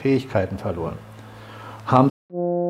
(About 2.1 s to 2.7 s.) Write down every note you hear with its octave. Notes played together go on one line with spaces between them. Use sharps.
F3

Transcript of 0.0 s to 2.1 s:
Fähigkeiten verloren, haben